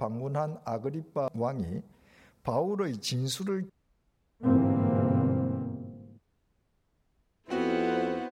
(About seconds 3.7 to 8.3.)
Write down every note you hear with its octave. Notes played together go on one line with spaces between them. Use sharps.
G1 G#2 B2 E3 A#3 C4
F2 B3 C4 E4 F#4 C5 F#5